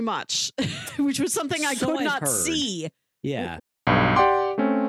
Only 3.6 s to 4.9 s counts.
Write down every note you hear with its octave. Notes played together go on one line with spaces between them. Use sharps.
B1 G2
G4 D5 F#5 G5 C6 D6
A3 C4 C#4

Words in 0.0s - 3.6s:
much, which was something I So could I've not heard. see yeah.